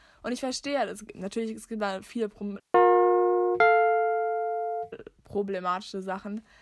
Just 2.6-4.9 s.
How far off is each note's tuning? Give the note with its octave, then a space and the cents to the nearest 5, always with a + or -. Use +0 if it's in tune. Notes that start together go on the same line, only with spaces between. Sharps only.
F4 +45 A#4 +10
A4 +0 F5 +0